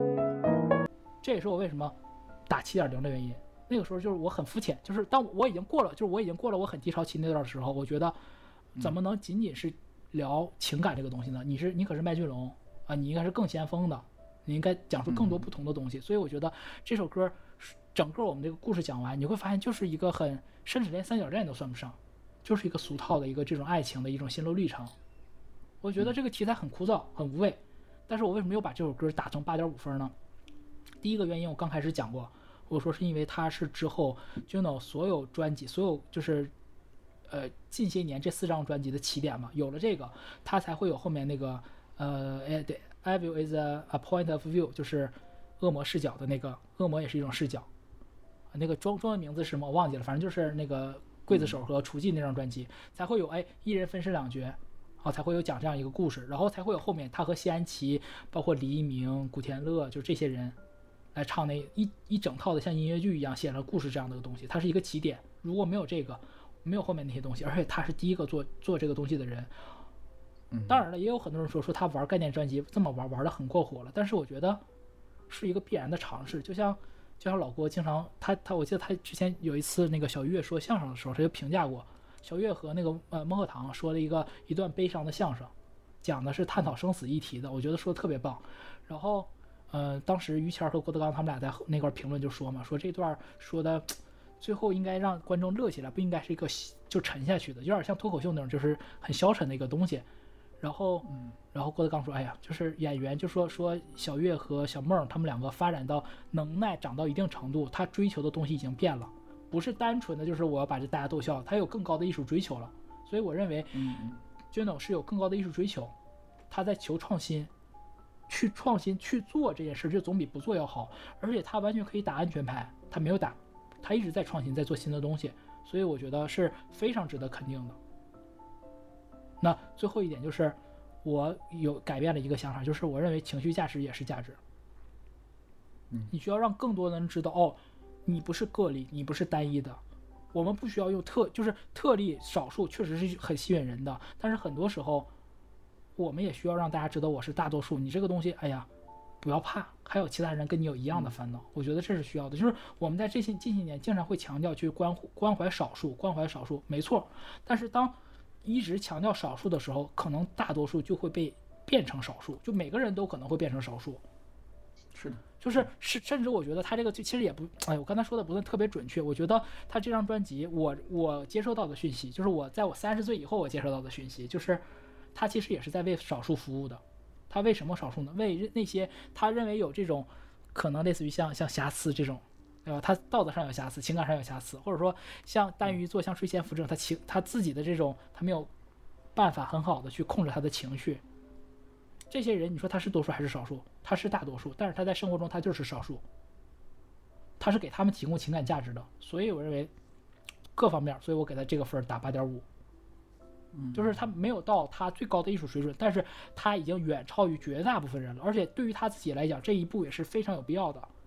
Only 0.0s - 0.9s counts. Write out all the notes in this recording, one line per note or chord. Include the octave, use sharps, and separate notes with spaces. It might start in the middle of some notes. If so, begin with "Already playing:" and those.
Already playing: C#3 G#3 B3
E5
G#2 E3 A#3 D#5
C#5